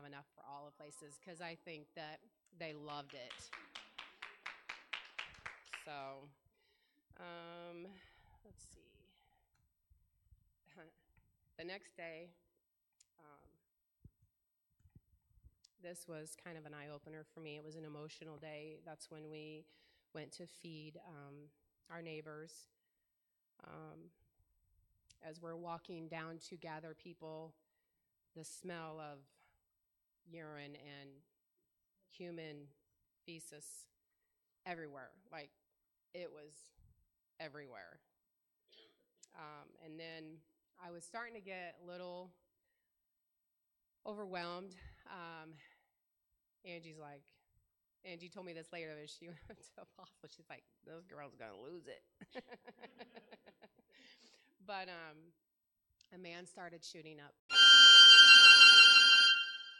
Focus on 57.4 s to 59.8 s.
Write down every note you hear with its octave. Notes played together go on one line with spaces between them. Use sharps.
F6 G6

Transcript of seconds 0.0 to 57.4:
enough for all the places because I think that they loved it. So, um, let's see. The next day, um, this was kind of an eye opener for me. It was an emotional day. That's when we went to feed um, our neighbors. Um, as we're walking down to gather people, the smell of urine and human feces everywhere. Like it was everywhere. Um, and then I was starting to get a little overwhelmed. Um, Angie's like, Angie told me this later as she went to Apostle. She's like, those girls gonna lose it. but um, a man started shooting up